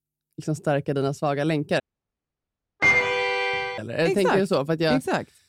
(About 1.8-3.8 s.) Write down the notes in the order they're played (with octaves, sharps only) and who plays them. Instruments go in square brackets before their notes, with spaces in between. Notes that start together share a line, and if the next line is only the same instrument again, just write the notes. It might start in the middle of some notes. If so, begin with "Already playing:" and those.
[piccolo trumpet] G4 [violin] B4 [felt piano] C7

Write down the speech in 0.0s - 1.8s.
liksom stärka dina svaga länkar?